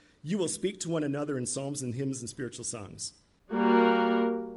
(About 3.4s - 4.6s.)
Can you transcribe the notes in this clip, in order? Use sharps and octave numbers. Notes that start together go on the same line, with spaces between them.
G3 A#3 F#4 A#4